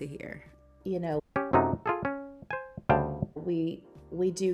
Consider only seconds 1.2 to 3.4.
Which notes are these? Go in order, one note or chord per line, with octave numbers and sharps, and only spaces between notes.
C#4 G4
F#2 C3 F#3 A3 D#4 F4
F4 G#4 A4
C#4
C5 G#5
D2 C#3 G3 F5 G5 A5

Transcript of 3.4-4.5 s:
we we do